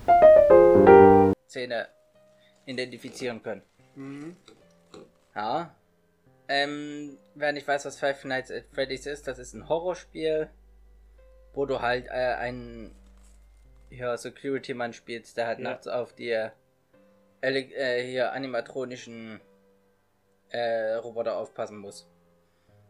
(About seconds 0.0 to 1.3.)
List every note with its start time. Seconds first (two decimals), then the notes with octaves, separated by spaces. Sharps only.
0.08 F5
0.22 D#5
0.36 D5
0.50 F3 G#4 C5
0.75 G2
0.87 G4 A#4
0.99 G2